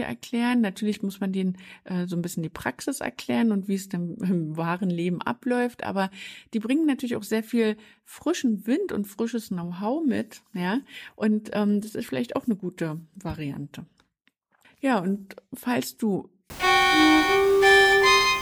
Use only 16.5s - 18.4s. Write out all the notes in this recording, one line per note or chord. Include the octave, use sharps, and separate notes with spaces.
F#4 G5
D#4
G4
G5 A6
C6 D#6